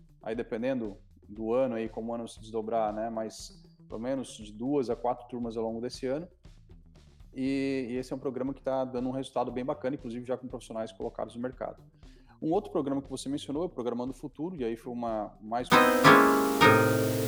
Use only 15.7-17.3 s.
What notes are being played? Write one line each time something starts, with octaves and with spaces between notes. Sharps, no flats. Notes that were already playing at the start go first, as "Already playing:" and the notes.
B3 C4 D#4 E4 C5 D#5
G#3 A#3 C#4 E4 F4 G4
A2 C3 D#4 A#4